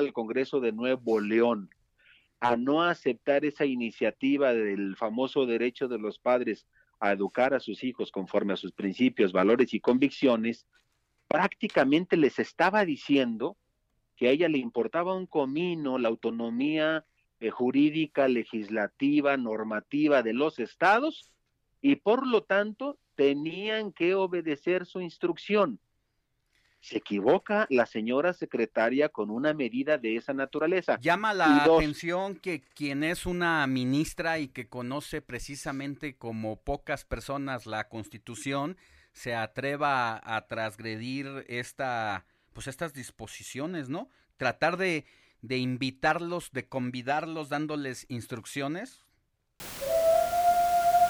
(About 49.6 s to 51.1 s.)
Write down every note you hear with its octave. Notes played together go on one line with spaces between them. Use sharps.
C#5
E5
F5
F5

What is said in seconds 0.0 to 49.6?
al Congreso de Nuevo León, a no aceptar esa iniciativa del famoso derecho de los padres a educar a sus hijos conforme a sus principios, valores y convicciones, prácticamente les estaba diciendo que a ella le importaba un comino la autonomía eh, jurídica, legislativa, normativa de los estados y por lo tanto tenían que obedecer su instrucción. Se equivoca la señora secretaria con una medida de esa naturaleza. Llama la atención que quien es una ministra y que conoce precisamente como pocas personas la Constitución se atreva a, transgredir esta pues estas disposiciones, ¿no? Tratar de, de invitarlos, de convidarlos dándoles instrucciones.